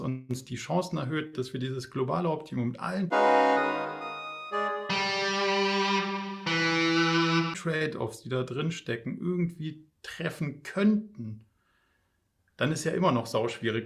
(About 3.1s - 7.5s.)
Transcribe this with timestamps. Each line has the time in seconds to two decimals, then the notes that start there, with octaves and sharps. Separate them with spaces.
3.11 G#3 C#4 D#4 F#4 B4 F5
3.56 D#3 D#6
4.01 D#6
4.52 G#3 G#4 D5
4.90 G3
6.47 E3